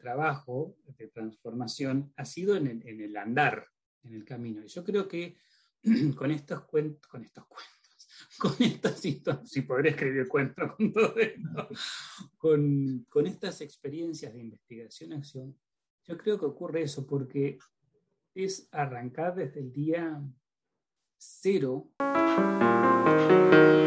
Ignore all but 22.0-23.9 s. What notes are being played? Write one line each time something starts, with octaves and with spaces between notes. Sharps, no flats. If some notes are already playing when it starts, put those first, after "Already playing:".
Already playing: C#4
E4
G3
A#2
C4
D#3
F#3
D#3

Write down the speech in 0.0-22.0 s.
trabajo de transformación ha sido en el, en el andar, en el camino. Y yo creo que con estos cuentos, con estos cuentos, con estas si podría escribir cuentos con todo esto, con, con estas experiencias de investigación-acción, yo creo que ocurre eso porque es arrancar desde el día cero